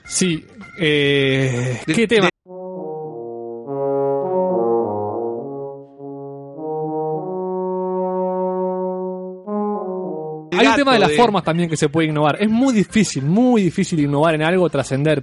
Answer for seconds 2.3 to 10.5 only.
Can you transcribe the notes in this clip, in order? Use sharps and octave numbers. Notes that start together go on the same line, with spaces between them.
F#3
D#3
A#2
C#3
F#3
A#2
G#2
A#2
C#3
C#3
D#3
D#3
F#3
G#3
F#3
D#3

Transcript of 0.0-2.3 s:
Sí, eh, ¿qué tema?